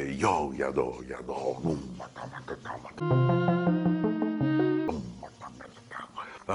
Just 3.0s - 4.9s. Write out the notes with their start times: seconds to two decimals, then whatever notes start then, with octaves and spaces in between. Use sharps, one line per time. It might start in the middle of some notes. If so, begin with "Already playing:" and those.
Already playing: D#3 F4
3.11 C3
3.29 F3
3.48 F3
3.67 F3 D#4
3.86 F3
4.04 A3
4.22 A3
4.41 C#3 D#4
4.59 F#4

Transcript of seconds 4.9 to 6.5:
و